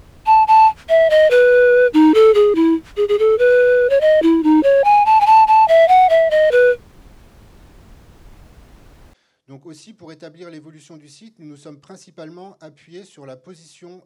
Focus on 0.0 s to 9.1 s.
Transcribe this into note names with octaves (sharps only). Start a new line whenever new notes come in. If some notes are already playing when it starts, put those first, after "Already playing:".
A5
A5
E5
D#5
B4
D#4
A4
G#4
E4
G#4
G#4
A4
B4
C#5
D#5
E4
D#4
C#5
G#5
A5
G#5
A5
A5
E5
F#5
E5
D#5
B4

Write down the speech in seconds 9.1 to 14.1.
Donc aussi, pour établir l'évolution du site, nous nous sommes principalement appuyés sur la position